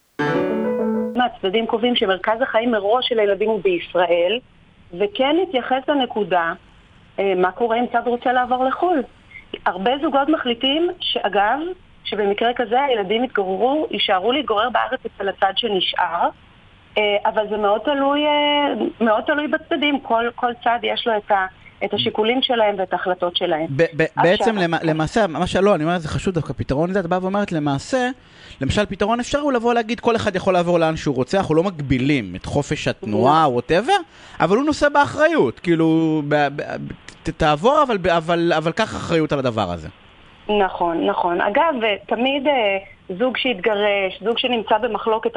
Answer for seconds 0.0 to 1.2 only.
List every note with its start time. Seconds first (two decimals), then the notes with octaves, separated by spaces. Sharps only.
0.19 D3
0.27 E3
0.34 F#3 D4
0.49 A3
0.64 B4
0.79 A3
0.94 B4